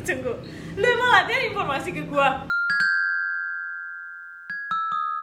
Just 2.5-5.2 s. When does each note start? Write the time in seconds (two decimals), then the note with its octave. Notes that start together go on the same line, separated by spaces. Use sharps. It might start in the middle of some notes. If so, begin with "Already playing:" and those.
Already playing: F6
2.70 G#6
2.80 G6
4.50 G#6
4.71 E6
4.92 D#6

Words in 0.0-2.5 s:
Tunggu, lu emang latihan informasi ke gue?